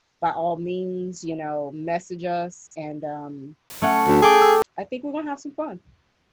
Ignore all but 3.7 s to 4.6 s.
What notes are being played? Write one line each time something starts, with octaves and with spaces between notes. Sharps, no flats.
A3 C#4 F#5
D2
G#4 A4 G5 D6
E6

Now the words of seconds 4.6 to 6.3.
I think we're going to have some fun.